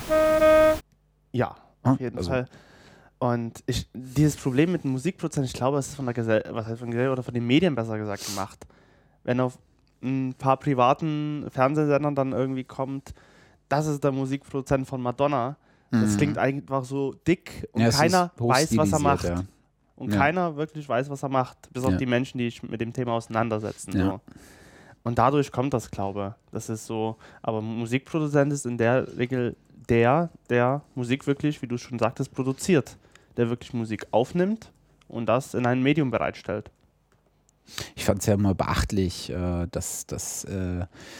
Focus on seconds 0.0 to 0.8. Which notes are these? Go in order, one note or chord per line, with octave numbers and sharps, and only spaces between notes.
D#4
D#4